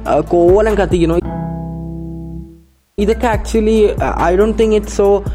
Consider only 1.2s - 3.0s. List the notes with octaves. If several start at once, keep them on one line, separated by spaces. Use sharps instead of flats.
C2 E3